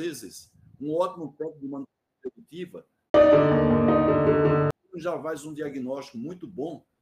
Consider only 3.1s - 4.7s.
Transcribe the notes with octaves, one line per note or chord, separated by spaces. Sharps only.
D#4 D5
D3
D#2
D#2
D#4
D3
D3
D3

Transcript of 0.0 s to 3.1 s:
vezes um ótimo técnico de manutenção preventiva